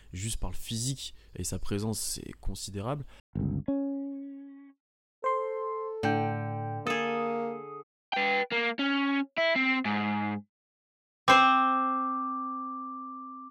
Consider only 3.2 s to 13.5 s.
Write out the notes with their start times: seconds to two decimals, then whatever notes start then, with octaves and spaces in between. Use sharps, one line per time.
3.35 G1 C#2
3.68 C#4
5.24 A4 C5 C6
6.03 A2 D3 G5
6.87 A#3 G#4 A4 D#6
8.13 B4 G5
8.52 A#3
8.79 C#4
9.38 E4
9.56 C4
9.85 G#2
11.28 C4 C5 D6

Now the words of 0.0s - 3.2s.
Juste par le physique et sa présence, c'est considérable.